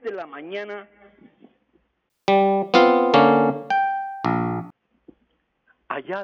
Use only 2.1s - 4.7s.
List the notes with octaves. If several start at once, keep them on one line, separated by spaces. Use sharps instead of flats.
G3
B3 C4 F4 F5
D3 A#3 C#4
G5
A#1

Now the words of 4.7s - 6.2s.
allá